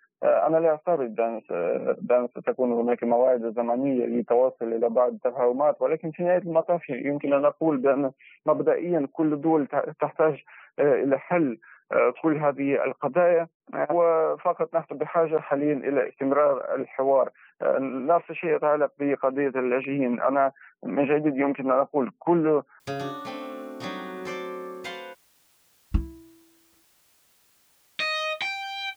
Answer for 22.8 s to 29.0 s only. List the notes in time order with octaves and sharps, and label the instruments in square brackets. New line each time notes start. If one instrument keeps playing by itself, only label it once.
[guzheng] C#3
D4 F#4
A3 C4 D4
F#3 G3 D4 D#4 F#4
A4 C5 D5
B4 C5 F5 F#5 A5 C6
[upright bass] E4
[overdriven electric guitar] D#5
G5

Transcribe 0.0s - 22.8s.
أنا لا أعترض بأن ستكون هناك مواعيد زمنية لتواصل إلى بعض التفاهمات ولكن في نهاية المطاف يمكن أن نقول بأن مبدئيا كل دول تحتاج إلى حل. كل هذه القضايا وفقط نحن بحاجة حاليا إلى استمرار الحوار. نفس الشيء يتعلق بقضية اللاجئين. أنا من جديد يمكن أن أقول كل